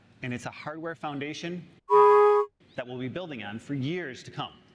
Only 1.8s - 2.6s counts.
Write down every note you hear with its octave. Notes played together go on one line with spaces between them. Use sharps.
G#4 B5 C#6